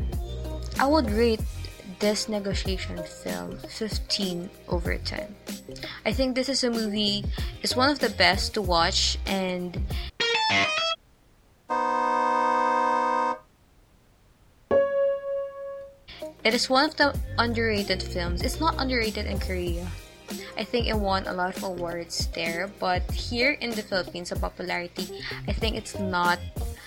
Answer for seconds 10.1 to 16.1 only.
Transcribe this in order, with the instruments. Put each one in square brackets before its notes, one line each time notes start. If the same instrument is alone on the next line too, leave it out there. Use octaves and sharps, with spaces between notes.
[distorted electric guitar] A#4
A5
G2
D#5
E5
[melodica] B3 D#4 C5
[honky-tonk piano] C#5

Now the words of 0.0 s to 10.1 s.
I would rate this negotiation film 15 over 10. I think this is a movie it's one of the best to watch and